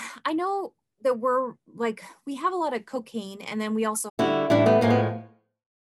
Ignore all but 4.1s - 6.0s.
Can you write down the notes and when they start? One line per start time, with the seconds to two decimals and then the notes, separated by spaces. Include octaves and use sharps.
4.19 D3 G3 E4 F#4
4.50 A2 E3 G3 D4 E4
4.66 A3 B3
4.81 A2 F3 G#3 A#3
4.90 B3